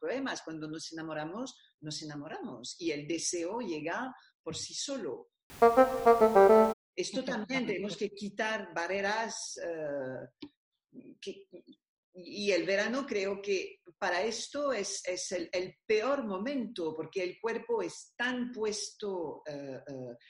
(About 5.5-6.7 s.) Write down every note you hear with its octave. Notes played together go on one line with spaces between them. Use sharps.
A#3
C4
A#3
A3
G3
A3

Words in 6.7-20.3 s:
Esto también tenemos que quitar barreras eh, que, y el verano creo que para esto es, es el, peor momento porque el cuerpo es tan puesto, eh, eh,